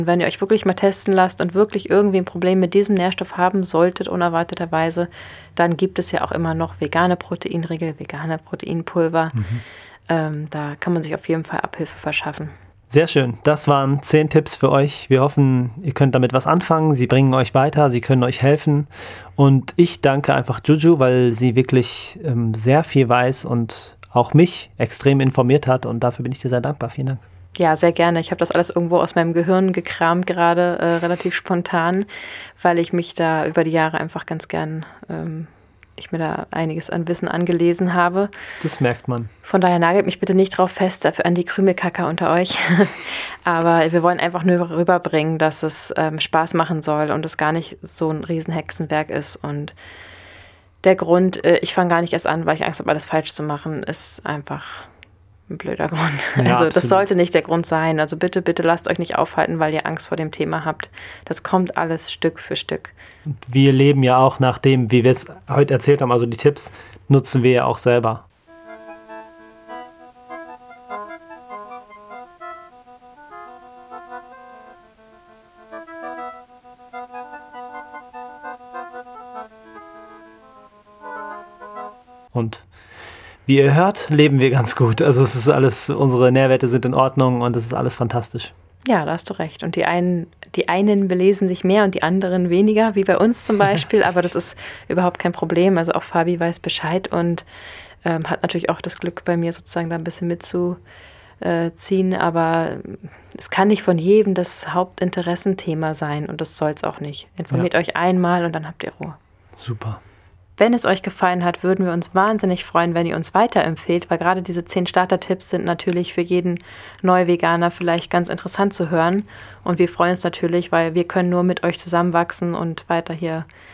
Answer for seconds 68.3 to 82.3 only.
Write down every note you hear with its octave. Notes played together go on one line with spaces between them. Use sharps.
E4
A3 F5
E4
G#5
A3
E4 A5
E4
A3
E4
B3 B5
E4
B3
B3
E4 C6
B3 A5
B3
F5
B3
G#3 F5
E4 F5
E4
A5
B3
G#3 C6
B3
D6
G#3
C6
G#3
B3 F5
F4
F4 E5
F4
B3
B3
B3
D4
F4 G#4
B3
B3
F4
F4 A4
B3 B4
B3
B3 C5
A3
F4
A3
A3
F4
A3
F4
A3
E4 D5
E4 E5
B3 D5
B3 E5
B3
B3
B3
B3
B3 F5
B3
G#5
D4
A5
B3
B3 B5
D4
C6
B3
C6
B3
B3 A5
D4
B3 C5
B3
F4 C5
B3 B4
B3
A4
B3
A3 A4
A3
E4
G#4
E4
A3
E4
A3
C4
G#3
G#3
G#3
D4 B4
G#3 A4
F4 G#4
G#3
G#3 B4
B3 E5
B3
B3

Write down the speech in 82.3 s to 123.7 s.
Und wie ihr hört, leben wir ganz gut. Also es ist alles, unsere Nährwerte sind in Ordnung und es ist alles fantastisch. Ja, da hast du recht. Und die einen, die einen belesen sich mehr und die anderen weniger, wie bei uns zum Beispiel. Aber das ist überhaupt kein Problem. Also auch Fabi weiß Bescheid und ähm, hat natürlich auch das Glück bei mir sozusagen da ein bisschen mitzuziehen, aber es kann nicht von jedem das Hauptinteressenthema sein und das soll es auch nicht. Informiert ja. euch einmal und dann habt ihr Ruhe. Super. Wenn es euch gefallen hat, würden wir uns wahnsinnig freuen, wenn ihr uns weiterempfehlt, weil gerade diese zehn Starter-Tipps sind natürlich für jeden Neu-Veganer vielleicht ganz interessant zu hören. Und wir freuen uns natürlich, weil wir können nur mit euch zusammenwachsen und weiter hier